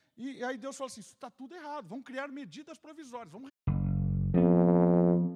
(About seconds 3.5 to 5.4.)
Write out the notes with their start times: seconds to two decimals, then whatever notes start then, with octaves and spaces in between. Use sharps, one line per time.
3.67 F#1
4.34 F2 F3 B3